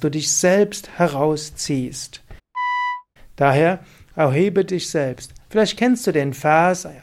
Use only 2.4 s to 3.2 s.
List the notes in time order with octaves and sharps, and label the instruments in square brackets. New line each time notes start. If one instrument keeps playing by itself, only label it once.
[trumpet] B5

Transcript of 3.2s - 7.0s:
Daher erhebe dich selbst. Vielleicht kennst du den Vers